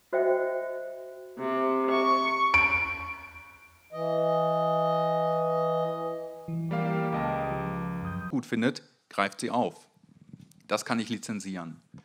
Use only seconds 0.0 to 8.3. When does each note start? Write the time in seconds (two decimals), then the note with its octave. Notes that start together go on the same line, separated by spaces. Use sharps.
0.13 F#4 C5 D#5 E5 G5
1.38 C3
1.90 C#6
2.54 D7
3.93 E3 D#5
6.48 E3
6.71 G3 A#3 G4 F5
7.13 C#2 D#5 A5
7.51 F3
8.03 F#2 D#6 G6